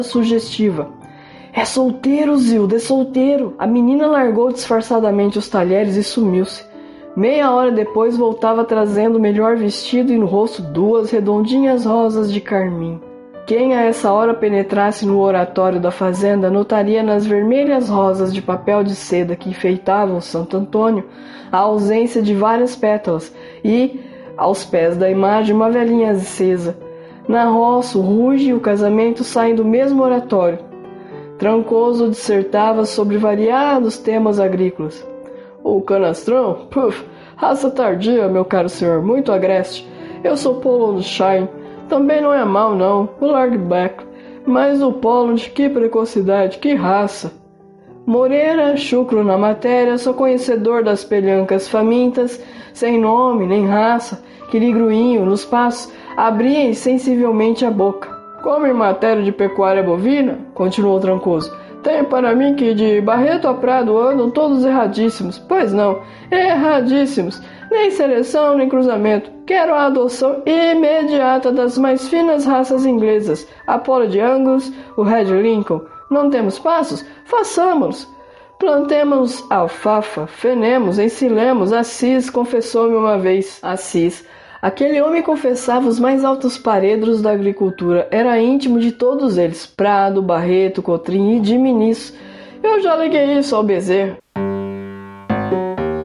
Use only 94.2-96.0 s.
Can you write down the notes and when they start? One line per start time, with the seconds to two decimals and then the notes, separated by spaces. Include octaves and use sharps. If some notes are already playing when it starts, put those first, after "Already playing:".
94.36 G2
95.30 G#1
95.51 F#3
95.78 D#2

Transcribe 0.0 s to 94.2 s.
sugestiva. É solteiro, Zilda, é solteiro. A menina largou disfarçadamente os talheres e sumiu-se. Meia hora depois voltava trazendo o melhor vestido e no rosto duas redondinhas rosas de carmim. Quem a essa hora penetrasse no oratório da fazenda notaria nas vermelhas rosas de papel de seda que enfeitavam Santo Antônio a ausência de várias pétalas e, aos pés da imagem, uma velhinha acesa. Na roça, o ruge e o casamento saem do mesmo oratório Trancoso dissertava sobre variados temas agrícolas. O canastrão? Puf, raça tardia, meu caro senhor, muito agreste. Eu sou Polo Shine. Também não é mal, não, o Largback. Mas o Polo de que precocidade, que raça. Moreira, chucro na matéria, só conhecedor das pelhancas famintas, sem nome nem raça, que ligruinho, nos passos, abria insensivelmente a boca. Como em matéria de pecuária bovina, continuou Trancoso, tem para mim que de Barreto a Prado andam todos erradíssimos. Pois não, erradíssimos. Nem seleção, nem cruzamento. Quero a adoção imediata das mais finas raças inglesas. A Polo de Angus, o Red Lincoln. Não temos passos? Façamos-los. Plantemos alfafa, fenemos, ensilemos. Assis confessou-me uma vez. Assis. Aquele homem confessava os mais altos paredros da agricultura. Era íntimo de todos eles: Prado, Barreto, Cotrim e Diminis. Eu já liguei isso ao Bezerro.